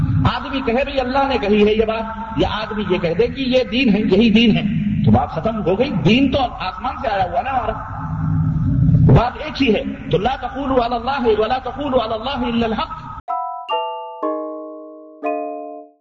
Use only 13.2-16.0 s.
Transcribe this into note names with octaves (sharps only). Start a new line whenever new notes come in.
F5 F#5 B5 E6
B4 E5 A5 D6 F7
D#4 G#4 A#4 D#5 C6 C#6
D4 A4 D#5 F5 C6 D#7